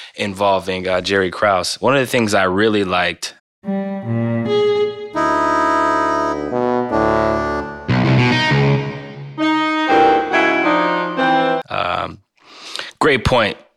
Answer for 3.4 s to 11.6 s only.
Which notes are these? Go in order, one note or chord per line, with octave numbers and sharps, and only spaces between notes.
G3
A#2
G#4
D2 D#4 E4
B2
D2 A2 D4
B1
C2
B2
D#4
C#2
D#4
D2 G2 A#2 C4 E4 C5
G#2 C#3 E4 F#4 D#5 F#5
F3 D4 D#4
E3 C4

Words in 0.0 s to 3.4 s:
involving uh, Jerry Krause. One of the things I really liked.